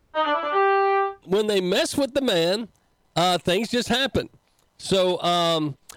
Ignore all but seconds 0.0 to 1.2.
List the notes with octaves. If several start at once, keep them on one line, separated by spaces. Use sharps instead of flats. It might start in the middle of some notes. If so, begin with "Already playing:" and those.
D#4
D4
E4
D4
G4